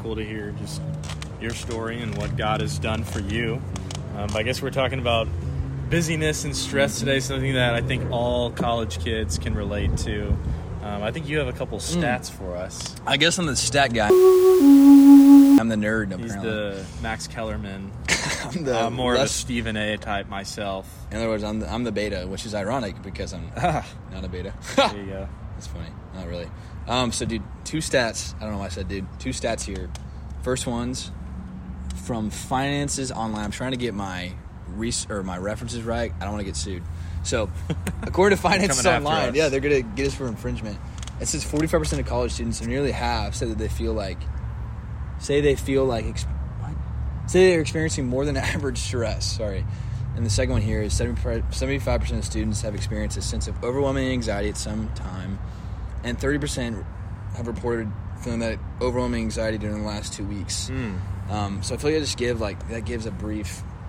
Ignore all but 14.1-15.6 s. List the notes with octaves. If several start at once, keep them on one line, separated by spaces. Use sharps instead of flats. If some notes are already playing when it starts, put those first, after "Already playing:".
Already playing: F#4
C#4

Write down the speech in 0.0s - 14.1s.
cool to hear just your story and what God has done for you. Um, I guess we're talking about busyness and stress today, something that I think all college kids can relate to. Um, I think you have a couple Hmm. stats for us. I guess I'm the stat guy.